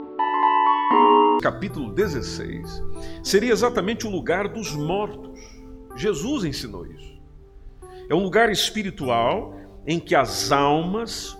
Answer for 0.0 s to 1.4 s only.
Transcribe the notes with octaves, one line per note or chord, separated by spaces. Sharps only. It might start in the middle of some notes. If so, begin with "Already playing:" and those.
Already playing: D4 F#4 A4
A5 B5
C6
A5 B5
B5 C#6
B3 D#4 G#4 A#5 C6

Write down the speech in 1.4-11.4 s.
capítulo 16, seria exatamente o lugar dos mortos. Jesus ensinou isso. É um lugar espiritual em que as almas,